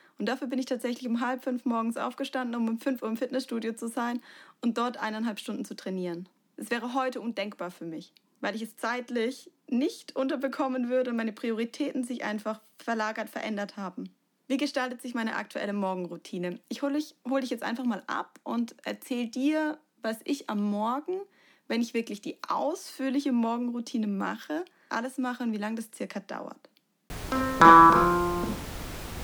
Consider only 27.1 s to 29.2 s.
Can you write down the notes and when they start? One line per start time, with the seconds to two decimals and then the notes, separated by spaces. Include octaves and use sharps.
27.32 C4
27.61 E3
27.92 F3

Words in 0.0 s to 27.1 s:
Und dafür bin ich tatsächlich um halb fünf morgens aufgestanden, um um fünf Uhr im Fitnessstudio zu sein und dort eineinhalb Stunden zu trainieren. Es wäre heute undenkbar für mich, weil ich es zeitlich nicht unterbekommen würde und meine Prioritäten sich einfach verlagert, verändert haben. Wie gestaltet sich meine aktuelle Morgenroutine? Ich hole dich, hol dich jetzt einfach mal ab und erzähle dir, was ich am Morgen, wenn ich wirklich die ausführliche Morgenroutine mache, alles mache und wie lange das circa dauert.